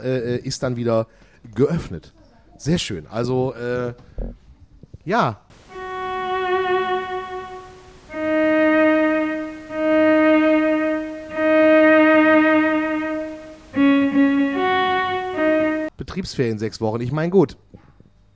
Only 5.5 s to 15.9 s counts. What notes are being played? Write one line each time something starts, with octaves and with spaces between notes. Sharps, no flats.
F#4
D#4
D#4
D#4
C#4
C#4
F#4
D#4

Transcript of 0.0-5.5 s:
äh, äh, ist dann wieder geöffnet. Sehr schön. Also, äh, ja,